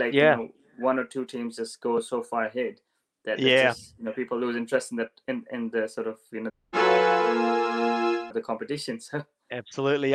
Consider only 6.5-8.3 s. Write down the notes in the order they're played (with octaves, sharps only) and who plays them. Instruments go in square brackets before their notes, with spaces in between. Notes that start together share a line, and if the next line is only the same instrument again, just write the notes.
[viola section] F#3 A4 B4 [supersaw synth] F4 G#5 E6
[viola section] A#3